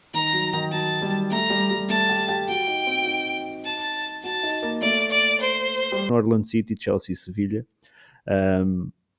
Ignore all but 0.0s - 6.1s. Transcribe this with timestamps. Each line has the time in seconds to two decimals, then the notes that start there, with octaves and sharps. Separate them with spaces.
0.14 D#3 A#5
0.33 F#3
0.53 D#3
0.72 F#3 A5
1.02 G3
1.31 A3 A#5
1.50 G3
1.70 G3
1.89 A3 A5
2.09 G4
2.28 G4
2.48 F#4 G5
2.67 D#4
2.87 C4
3.02 F#4
3.06 D#4
3.65 A5
4.23 F#4 A5
4.43 D#4
4.63 A#3
4.82 A3 D5
5.11 D5
5.40 C5
5.92 G3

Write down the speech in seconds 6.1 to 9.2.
Orlando City, Chelsea e Sevilha. Um,